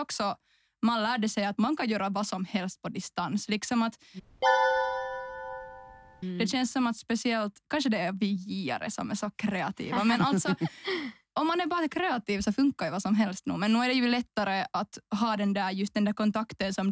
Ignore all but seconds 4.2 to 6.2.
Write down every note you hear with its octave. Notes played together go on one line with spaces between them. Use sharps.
C5 G5 A5 B5 F#6 A6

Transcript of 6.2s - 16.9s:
Det känns som att speciellt, kanske det är vi som är så kreativa, men alltså om man är bara kreativ så funkar ju vad som helst nu. Men nu är det ju lättare att ha den där, just den där kontakten som